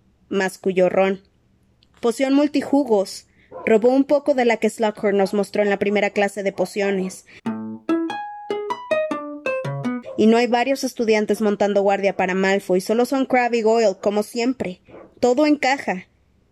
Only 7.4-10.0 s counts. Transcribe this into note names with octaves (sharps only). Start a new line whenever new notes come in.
A2
E4
G#5
G#4
B5
D#5
D4
C5
C#3
B3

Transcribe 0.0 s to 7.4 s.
masculló Ron. Poción multijugos. Robó un poco de la que Slughorn nos mostró en la primera clase de pociones,